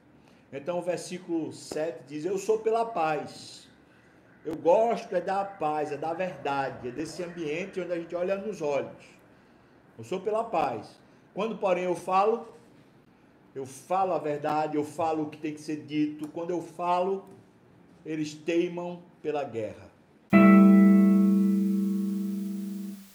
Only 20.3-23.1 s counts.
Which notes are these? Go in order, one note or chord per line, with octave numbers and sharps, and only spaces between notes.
G3 A3 E4 E5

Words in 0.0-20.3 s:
Então o versículo 7 diz: Eu sou pela paz eu gosto é da paz, é da verdade, é desse ambiente onde a gente olha nos olhos. Eu sou pela paz. Quando, porém, eu falo, eu falo a verdade, eu falo o que tem que ser dito. Quando eu falo, eles teimam pela guerra.